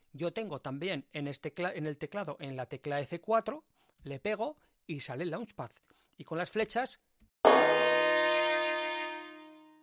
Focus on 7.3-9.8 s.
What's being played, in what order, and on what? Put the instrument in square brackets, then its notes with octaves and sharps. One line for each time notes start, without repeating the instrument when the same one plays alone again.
[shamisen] D#3 B3 C#4 [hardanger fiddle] D#4 F4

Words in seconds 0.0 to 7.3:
yo tengo también en, este en el teclado, en la tecla F4, le pego y sale el Launchpad. Y con las flechas